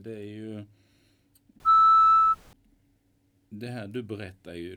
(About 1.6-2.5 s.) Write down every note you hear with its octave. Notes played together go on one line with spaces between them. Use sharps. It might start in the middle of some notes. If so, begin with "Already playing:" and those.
E6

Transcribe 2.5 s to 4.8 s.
Det här du berättar ju,